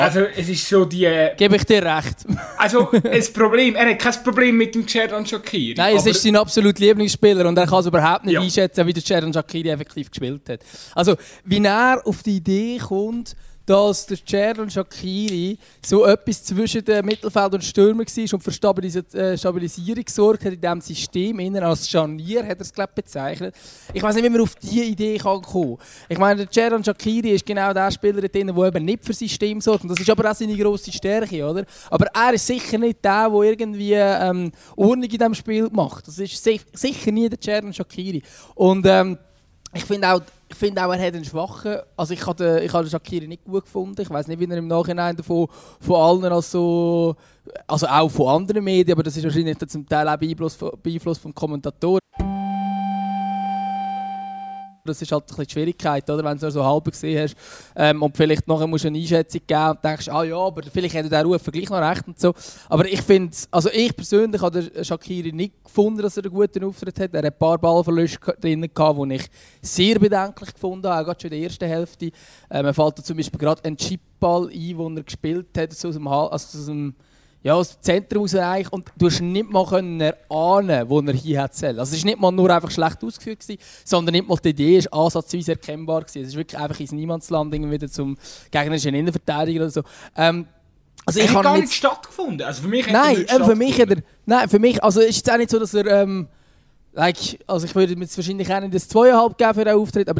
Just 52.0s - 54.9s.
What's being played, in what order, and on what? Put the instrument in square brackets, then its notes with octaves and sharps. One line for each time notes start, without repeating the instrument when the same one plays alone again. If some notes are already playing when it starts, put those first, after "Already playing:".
[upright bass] G3 [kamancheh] G5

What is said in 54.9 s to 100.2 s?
Das ist halt ein bisschen die Schwierigkeit, oder? wenn du es so halb gesehen hast ähm, und vielleicht nachher musst du eine Einschätzung geben und denkst, ah ja, aber vielleicht hätte der Ruf gleich noch recht und so. Aber ich finde, also ich persönlich habe Shakiri nicht gefunden, dass er einen guten Auftritt hat. Er hat ein paar Ballverluste drin gehabt, die ich sehr bedenklich gefunden habe, auch gerade schon in der ersten Hälfte. Ähm, mir fällt zum Beispiel gerade ein Chipball ein, den er gespielt hat, also aus dem, also aus dem ja, aus dem Zentrum raus eigentlich, und du hast nicht mal können erahnen, wo er hier hat Also es war nicht mal nur einfach schlecht ausgeführt, gewesen, sondern nicht mal die Idee ist ansatzweise erkennbar. Gewesen. Es ist wirklich einfach ins Niemandsland wieder zum gegnerischen Innenverteidiger oder so. Ähm, also ich hat gar nicht stattgefunden. Also für mich nein, äh, für mich hat er, nein, für mich, also ist es auch nicht so, dass er ähm, like, also ich würde ihm jetzt wahrscheinlich auch nicht das zweieinhalb geben für den Auftritt, aber